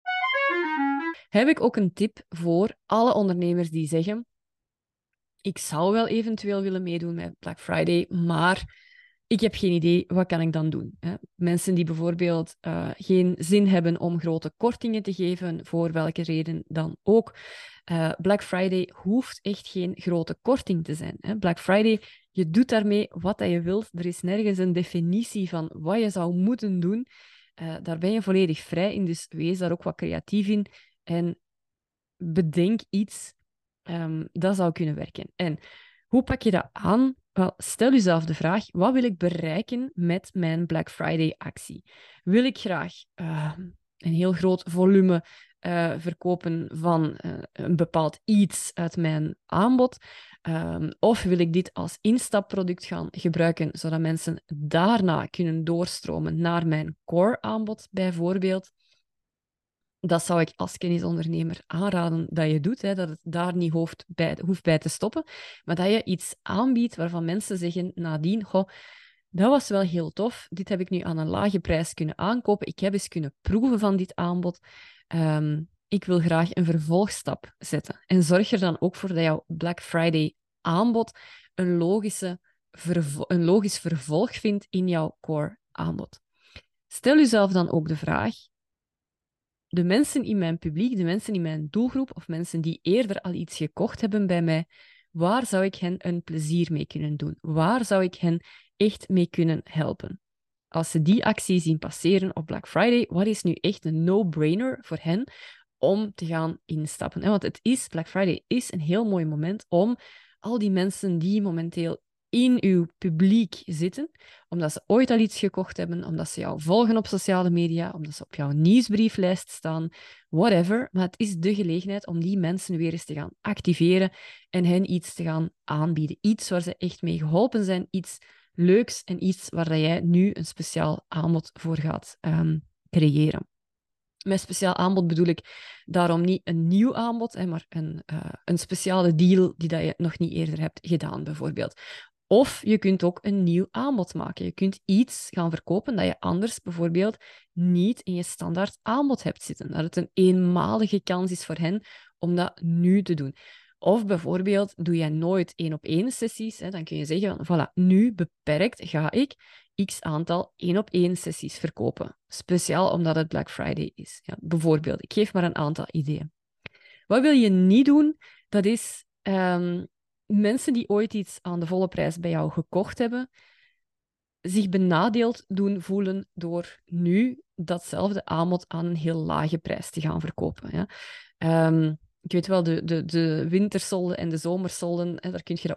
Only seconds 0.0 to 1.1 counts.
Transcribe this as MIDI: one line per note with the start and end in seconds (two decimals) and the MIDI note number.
0.06 0.21 78
0.22 0.30 84
0.34 0.49 73
0.50 0.58 65
0.62 0.77 63
0.77 0.93 61
0.99 1.07 64